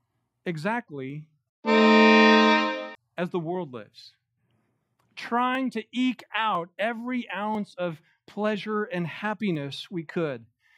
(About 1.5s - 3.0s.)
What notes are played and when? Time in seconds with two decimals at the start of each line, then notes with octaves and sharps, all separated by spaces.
1.67 A3 C4 D#4